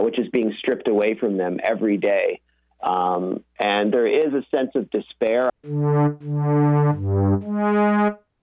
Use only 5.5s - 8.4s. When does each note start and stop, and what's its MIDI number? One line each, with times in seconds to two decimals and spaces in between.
5.66 6.06 50
6.23 6.90 50
6.92 7.34 43
7.43 8.08 56